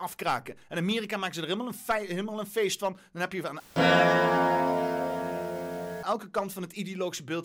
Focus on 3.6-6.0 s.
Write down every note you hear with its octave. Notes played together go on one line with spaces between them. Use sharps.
F2 E3 A#3